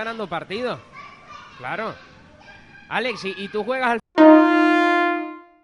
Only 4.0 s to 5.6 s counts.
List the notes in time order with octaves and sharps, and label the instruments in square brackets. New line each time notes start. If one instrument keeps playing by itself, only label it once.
[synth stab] D#4 [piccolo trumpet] F4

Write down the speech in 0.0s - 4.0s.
ganando partidos. Claro. Alex, ¿y, y tú juegas al